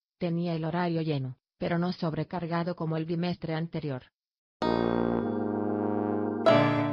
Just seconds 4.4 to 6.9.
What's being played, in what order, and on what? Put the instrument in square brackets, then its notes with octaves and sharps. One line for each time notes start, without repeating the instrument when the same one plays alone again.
[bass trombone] A#1 [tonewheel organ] A#3 F4 G4 [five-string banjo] D#4
[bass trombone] G#2
[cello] A#2 D3 [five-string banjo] G#3 E5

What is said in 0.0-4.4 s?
Tenía el horario lleno, pero no sobrecargado como el bimestre anterior.